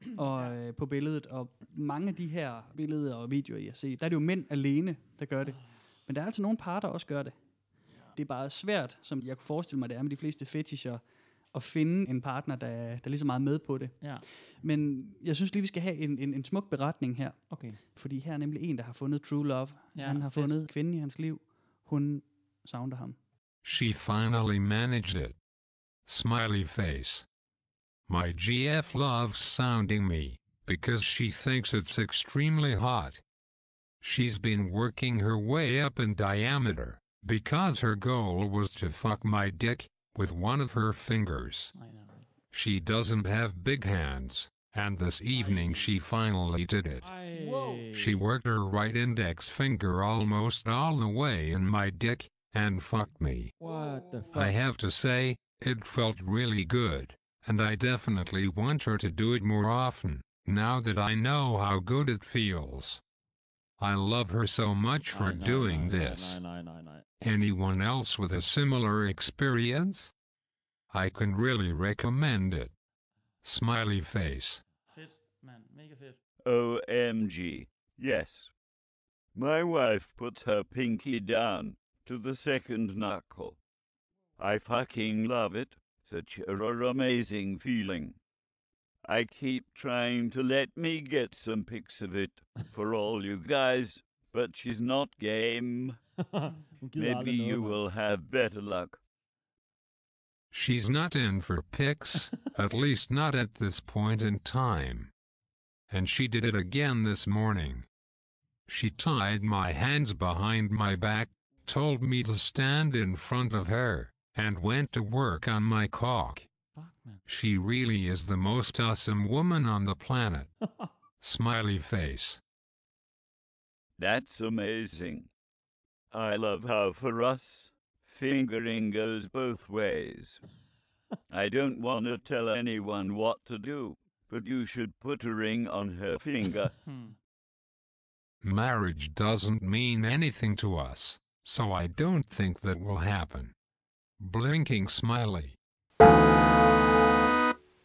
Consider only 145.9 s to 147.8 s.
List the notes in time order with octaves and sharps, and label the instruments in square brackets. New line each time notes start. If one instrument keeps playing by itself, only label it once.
[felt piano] D2 E3 [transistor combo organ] B3 D#4 [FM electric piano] A4 F5 G#5